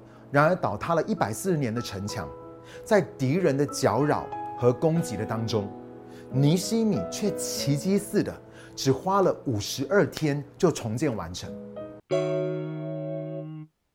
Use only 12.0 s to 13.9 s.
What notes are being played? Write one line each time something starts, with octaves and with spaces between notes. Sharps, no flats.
D#3 F#4 C#5 E5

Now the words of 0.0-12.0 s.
然而倒塌了一百四十年的城墙，在敌人的搅扰和攻击的当中，尼西米却奇迹似的。只花了五十二天就重建完成。